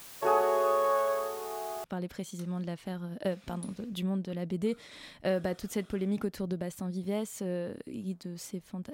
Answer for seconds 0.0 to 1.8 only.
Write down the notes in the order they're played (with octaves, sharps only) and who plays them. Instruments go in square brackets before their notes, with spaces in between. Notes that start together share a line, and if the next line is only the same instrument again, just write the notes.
[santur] A3 F#4 G#4 [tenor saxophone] C#5